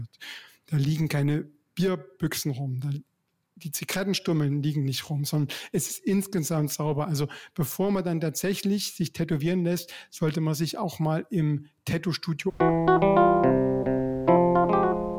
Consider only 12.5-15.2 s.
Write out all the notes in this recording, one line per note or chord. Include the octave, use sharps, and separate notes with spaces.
E3 F#4
F#4
G3
F4
C3
C3
F3 E4
F4
G#3 G4
F#4